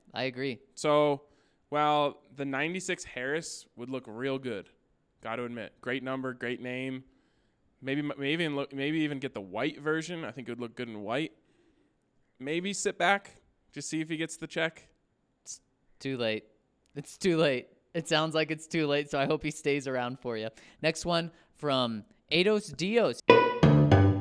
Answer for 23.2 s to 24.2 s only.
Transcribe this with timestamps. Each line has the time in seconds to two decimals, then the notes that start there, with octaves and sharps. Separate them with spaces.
23.30 B4
23.63 D2
23.91 G2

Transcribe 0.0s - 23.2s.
I agree. So, while the 96 Harris would look real good, got to admit, great number, great name. Maybe maybe even look, maybe even get the white version. I think it would look good in white. Maybe sit back, just see if he gets the check. It's Too late. It's too late. It sounds like it's too late, so I hope he stays around for you. Next one from Ados Dios.